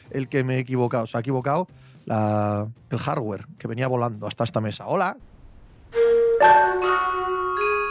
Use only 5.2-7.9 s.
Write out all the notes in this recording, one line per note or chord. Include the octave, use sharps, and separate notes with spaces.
A#4
F#4 D5 A5 G6
F#4 C#6 D#6 F6
G#4 G#6 D#7